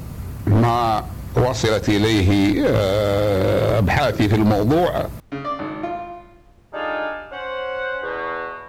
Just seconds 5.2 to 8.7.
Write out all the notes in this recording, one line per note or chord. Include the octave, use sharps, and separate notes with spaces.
C#3
D5
G#1
F4
G3 D4 D#4 F4 G#4 A4
C#4 C5 F#5
E2 B2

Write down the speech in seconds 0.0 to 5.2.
ما وصلت إليه آه، أبحاثي في الموضوع